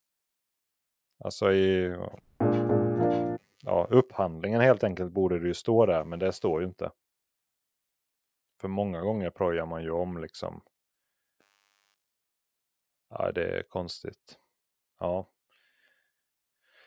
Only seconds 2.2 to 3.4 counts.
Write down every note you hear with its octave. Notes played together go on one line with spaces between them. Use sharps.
A#2 G#3 D4
A#2 G#3 D4
F3 A#3 D4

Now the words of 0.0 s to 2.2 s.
alltså i